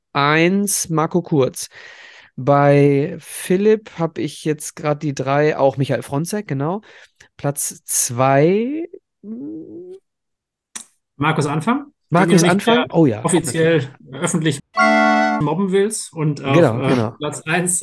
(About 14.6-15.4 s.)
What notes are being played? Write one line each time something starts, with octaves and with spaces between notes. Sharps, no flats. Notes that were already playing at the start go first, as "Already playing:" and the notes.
A3 D4 E5 F#5 C#6 F6 C7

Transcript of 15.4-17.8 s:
mobben willst. Und auf Genau, äh, genau. Platz 1